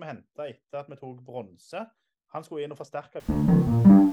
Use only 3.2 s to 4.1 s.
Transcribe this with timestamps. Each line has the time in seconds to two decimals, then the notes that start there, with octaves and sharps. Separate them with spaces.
3.29 D2
3.48 C#3 F3
3.67 A#2
3.85 G3 D4